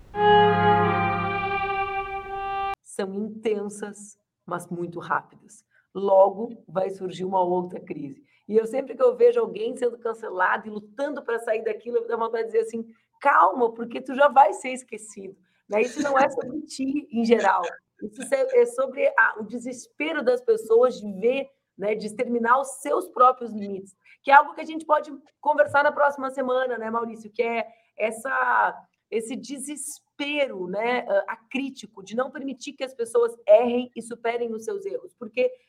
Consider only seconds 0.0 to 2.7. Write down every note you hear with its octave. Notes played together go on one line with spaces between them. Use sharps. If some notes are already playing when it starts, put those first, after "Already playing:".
G#2 F3 G#4
G#4
G4
G4